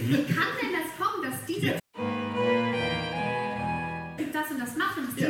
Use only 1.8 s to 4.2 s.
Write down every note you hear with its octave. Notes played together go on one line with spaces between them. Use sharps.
G#2 D#3 A#3 B4
A#2 A#3 B4
E2 D#3 A#3 G5
B2 G#3 B3 G#5
E2 B2 G3 G#5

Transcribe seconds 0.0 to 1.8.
wie kann denn das kommen, dass dieser ja.